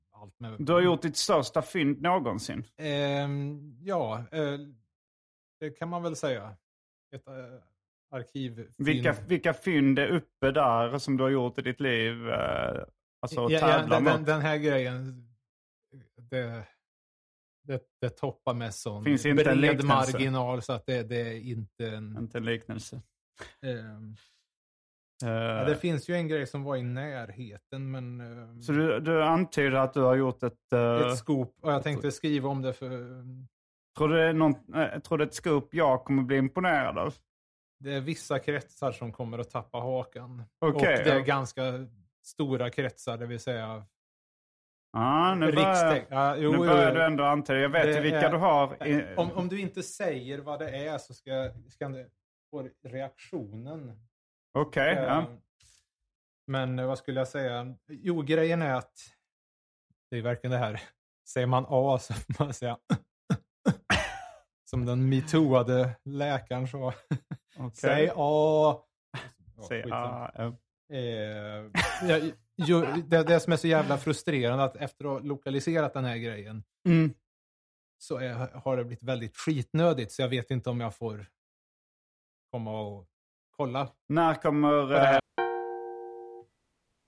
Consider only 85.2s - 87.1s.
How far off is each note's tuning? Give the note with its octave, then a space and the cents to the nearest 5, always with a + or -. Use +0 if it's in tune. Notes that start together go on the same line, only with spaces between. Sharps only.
F4 +40 A#4 +0 G5 +0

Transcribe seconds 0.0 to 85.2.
allt med... Du har gjort ditt största fynd någonsin. Ehm, ja, eh, det kan man väl säga. Ett eh, arkivfynd. Vilka, vilka fynd är uppe där som du har gjort i ditt liv? Eh, alltså ja, ja, den, den, den här grejen, det, det, det toppar med sån Finns inte en bred liknelse. marginal så att det, det är inte en... Inte en liknelse. ehm, Eh, ja, det finns ju en grej som var i närheten, men... ehm, Så du, du antyder att du har gjort ett... eh, ett scoop. Och jag tänkte skriva om det för... tror, du någon, eh, tror du ett scoop jag kommer bli imponerad av? Det är vissa kretsar som kommer att tappa hakan. Okej, och det är ja. ganska stora kretsar, det vill säga Ja, nu börjar, jo, nu börjar du ändå antyda. Jag vet Det ju vilka är- du har. I, Om, om du inte säger vad det är så ska, ska det få reaktionen. Okej, ja. Eh, Men eh, vad skulle jag säga? Jo, grejen är att det är verkligen det här. Säger man A så får man säga Som den metooade läkaren sa. Okej. Säg A. Säg, ah, ja. Eh, jag, det, det som är så jävla frustrerande att efter att ha lokaliserat den här grejen Mm. så är, har det blivit väldigt skitnödigt så jag vet inte om jag får komma och kolla. När kommer här.